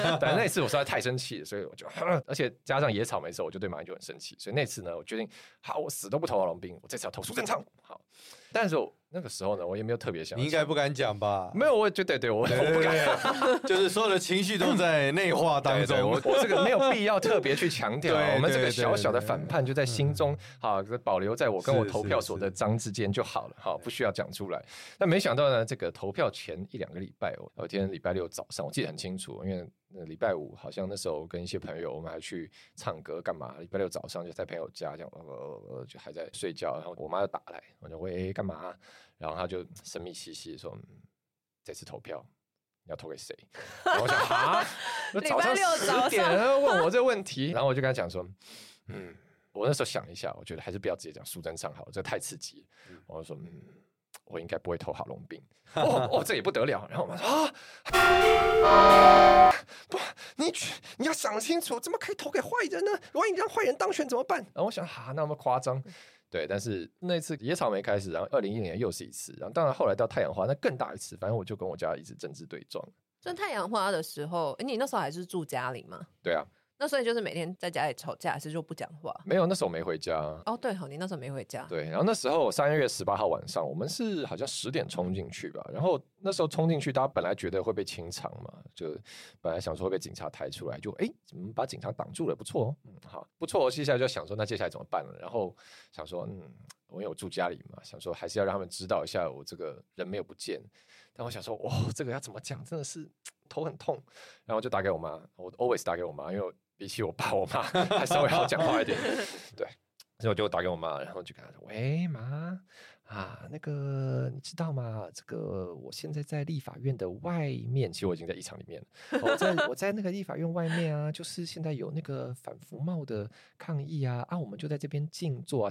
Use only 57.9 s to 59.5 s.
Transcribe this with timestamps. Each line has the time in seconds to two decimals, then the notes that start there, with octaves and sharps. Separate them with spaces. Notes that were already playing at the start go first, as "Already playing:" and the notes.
57.94 F#4 G4 F5
58.20 A4
58.64 G3 F4 D#5
58.90 F#5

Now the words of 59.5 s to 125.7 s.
不，你你要想清楚，怎么可以投给坏人呢？万一让坏人当选怎么办？然后我想，哈、啊，那么夸张，对。但是那次野草莓开始，然后二零一零年又是一次，然后当然后来到太阳花，那更大一次。反正我就跟我家一直政治对撞。所以太阳花的时候，你那时候还是住家里吗？对啊。那所以就是每天在家里吵架，还是就不讲话？没有，那时候没回家。哦，对，好，你那时候没回家。对，然后那时候三月十八号晚上，我们是好像十点冲进去吧。然后那时候冲进去，大家本来觉得会被清场嘛，就本来想说会被警察抬出来，就哎，怎么把警察挡住了？不错哦，嗯，好，不错。接下来就想说，那接下来怎么办了？然后想说，嗯，我有住家里嘛，想说还是要让他们知道一下我这个人没有不见。但我想说，哇，这个要怎么讲？真的是头很痛。然后就打给我妈，我 always 打给我妈，因为。比起我爸我妈还稍微好讲话一点，对，所以我就打给我妈，然后就跟她说：“喂，妈。”啊，那个你知道吗？这个我现在在立法院的外面，其实我已经在议场里面了。我在我在那个立法院外面啊，就是现在有那个反服贸的抗议啊啊，我们就在这边静坐啊。